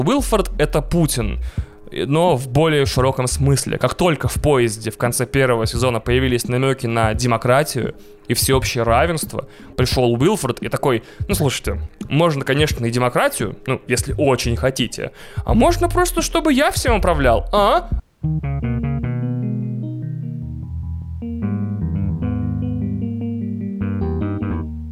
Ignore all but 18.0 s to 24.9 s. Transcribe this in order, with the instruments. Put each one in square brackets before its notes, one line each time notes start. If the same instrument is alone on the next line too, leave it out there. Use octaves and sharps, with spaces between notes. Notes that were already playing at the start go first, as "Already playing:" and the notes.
[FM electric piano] C#2 [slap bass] D#3
[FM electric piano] C#2 [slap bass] C#3
[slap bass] B2 [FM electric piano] A#3
[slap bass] C#3 [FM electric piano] A#3
[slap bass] B2 [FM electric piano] D#3
[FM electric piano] B3
G#3
G#3
D#4
D#3
A#3
D#2
E2
E2
E2
A#3
[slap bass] G#2 [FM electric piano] G3
[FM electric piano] G3
[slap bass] E2 [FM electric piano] D#3
[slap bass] G2
[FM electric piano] D#2
[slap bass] E2
[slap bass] G#2 [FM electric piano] B3
[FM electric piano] D#3
B3
G3
A#3
A#3
G3
G3
[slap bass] G2 [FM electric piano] A#3
[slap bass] E2 [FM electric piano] G4
[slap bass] G2 [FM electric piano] D#4
[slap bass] G2 [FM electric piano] A#3
[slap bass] E2
[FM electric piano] D#2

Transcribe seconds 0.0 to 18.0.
Уилфорд— это Путин но в более широком смысле. Как только в поезде в конце первого сезона появились намеки на демократию и всеобщее равенство, пришел Уилфорд и такой, ну слушайте, можно, конечно, и демократию, ну, если очень хотите, а можно просто, чтобы я всем управлял, а?